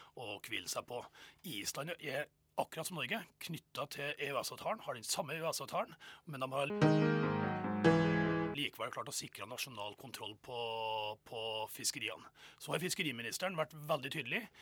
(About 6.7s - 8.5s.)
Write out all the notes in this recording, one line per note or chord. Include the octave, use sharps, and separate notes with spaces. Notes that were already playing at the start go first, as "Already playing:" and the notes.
Already playing: G#3
D#3 G#3
A#3
G#2
F#3
G#2
C#2 E3
G#3
G#3